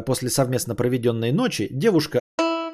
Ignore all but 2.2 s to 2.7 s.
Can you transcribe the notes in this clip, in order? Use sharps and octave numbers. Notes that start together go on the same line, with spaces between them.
E4